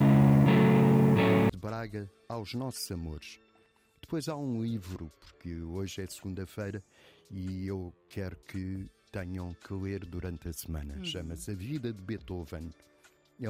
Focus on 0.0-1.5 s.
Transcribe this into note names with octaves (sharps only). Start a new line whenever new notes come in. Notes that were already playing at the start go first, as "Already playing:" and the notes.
Already playing: C#3 G#3 C#4 E4
C#3 F#3 A3
A2 F#3 A3 C#4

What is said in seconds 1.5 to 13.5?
de Braga, aos Nossos Amores. Depois há um livro, porque hoje é segunda-feira e eu quero que tenham que ler durante a semana. Chama-se A Vida de Beethoven. É